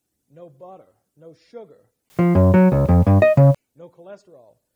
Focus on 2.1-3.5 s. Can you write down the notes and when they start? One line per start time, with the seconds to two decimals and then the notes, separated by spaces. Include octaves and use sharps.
2.19 F3
2.35 F#2
2.54 F#3
2.72 C#2
2.89 F2
3.07 G2
3.22 D#5
3.37 C#3